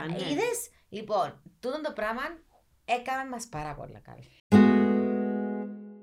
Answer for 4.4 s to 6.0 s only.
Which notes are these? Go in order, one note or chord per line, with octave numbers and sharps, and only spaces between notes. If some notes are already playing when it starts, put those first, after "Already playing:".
G#3 A3 B3 F#4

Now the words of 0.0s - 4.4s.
Ε, ναι. είδες, λοιπόν, τούτο το πράγμα έκαμε μας πάρα πολύ καλό.